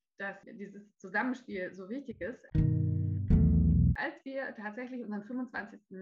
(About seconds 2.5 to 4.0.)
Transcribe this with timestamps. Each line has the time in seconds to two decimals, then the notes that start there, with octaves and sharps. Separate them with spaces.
2.55 G2 B2 D#3
3.30 B1 E2 B2 D#3 A3